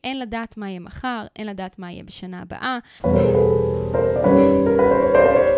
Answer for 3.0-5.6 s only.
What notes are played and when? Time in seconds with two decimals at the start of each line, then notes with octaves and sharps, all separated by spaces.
3.04 E2 B2 G3 B4 C#5
3.13 A#4 C5
3.24 G#4 A#4
3.34 A4 B4
3.94 A#4 C5
4.16 D5
4.24 F#2 D#3 G3 B4 C#5
4.66 A#4
4.79 B4
4.91 C5
5.02 C#5
5.14 C5 D5
5.26 C5
5.36 C#5